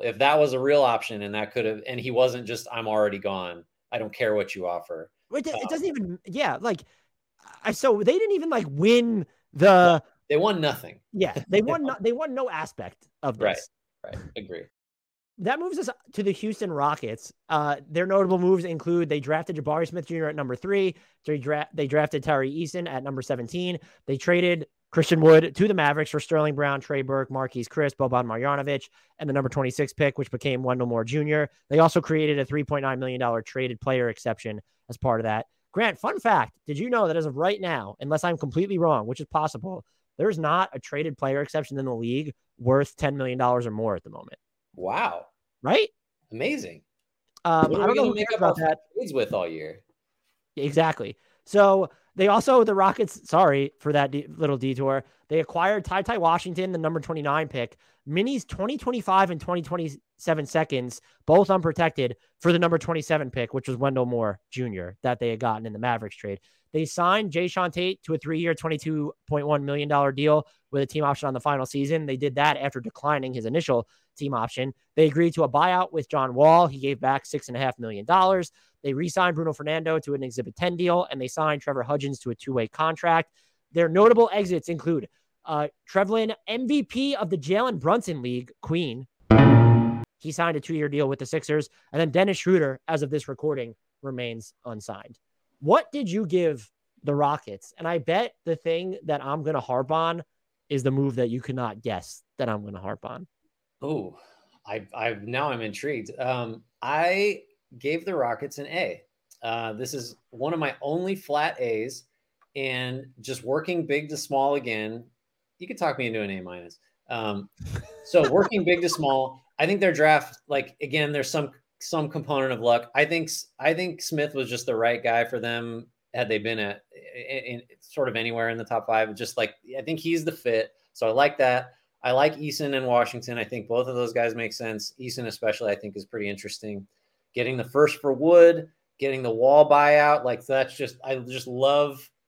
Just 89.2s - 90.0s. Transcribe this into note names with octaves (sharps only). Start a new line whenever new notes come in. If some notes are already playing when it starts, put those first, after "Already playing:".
A2
C#3
A#2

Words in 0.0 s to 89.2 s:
If that was a real option and that could have, and he wasn't just, I'm already gone. I don't care what you offer. It, it um, doesn't even, yeah. Like I so they didn't even like win the. They won nothing. Yeah, they won. no, they won no aspect of this. Right. Right. Agree. That moves us to the Houston Rockets. Uh, their notable moves include they drafted Jabari Smith Jr. at number three. They, dra- they drafted Tari Eason at number 17. They traded Christian Wood to the Mavericks for Sterling Brown, Trey Burke, Marquese Chriss, Boban Marjanovic, and the number 26 pick, which became Wendell Moore Jr. They also created a $3.9 million traded player exception as part of that. Grant, fun fact Did you know that as of right now, unless I'm completely wrong, which is possible, there's not a traded player exception in the league worth $10 million or more at the moment? Wow. Right? Amazing. Um, I don't know make about that. Trades with all year. Exactly. So they also, the Rockets, sorry for that de- little detour, they acquired Ty Ty Washington, the number 29 pick, Minis 2025 and 2027 seconds, both unprotected for the number 27 pick, which was Wendell Moore Jr., that they had gotten in the Mavericks trade. They signed Jae'Sean Tate to a three year, $22.1 million deal with a team option on the final season. They did that after declining his initial team option. They agreed to a buyout with John Wall. He gave back $6.5 million. They re signed Bruno Fernando to an Exhibit 10 deal, and they signed Trevor Hudgins to a two way contract. Their notable exits include uh, Trevelin, MVP of the Jalen Brunson League, Queen.